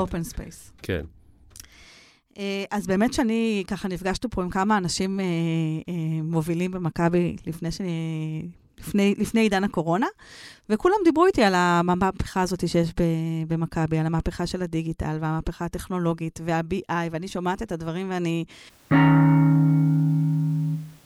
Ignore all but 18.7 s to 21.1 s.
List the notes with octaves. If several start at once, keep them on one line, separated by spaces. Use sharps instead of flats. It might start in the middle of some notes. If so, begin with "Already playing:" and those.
D#3 C#4 D#5 F#5 A#5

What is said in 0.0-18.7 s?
open space. כן. Uh, אז באמת שאני, ככה נפגשנו פה עם כמה אנשים uh, uh, מובילים במכבי לפני, ש... לפני, לפני עידן הקורונה, וכולם דיברו איתי על המהפכה הזאת שיש במכבי, על המהפכה של הדיגיטל והמהפכה הטכנולוגית וה-BI, ואני שומעת את הדברים ואני